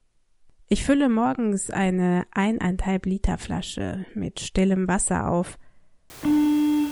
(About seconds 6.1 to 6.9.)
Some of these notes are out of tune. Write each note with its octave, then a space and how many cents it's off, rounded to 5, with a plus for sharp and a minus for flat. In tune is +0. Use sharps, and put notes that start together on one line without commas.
D4 +30